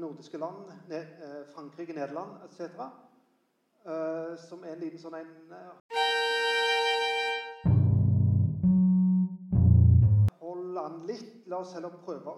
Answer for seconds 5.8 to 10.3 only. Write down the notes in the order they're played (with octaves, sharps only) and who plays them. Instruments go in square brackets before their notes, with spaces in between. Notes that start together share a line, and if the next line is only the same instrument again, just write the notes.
[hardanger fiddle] A#4 G5
[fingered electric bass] G2 B2 D#3 G3
F#3
F2 A#2 G3
G#2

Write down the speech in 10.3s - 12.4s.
Hold an litt. La oss heller prøve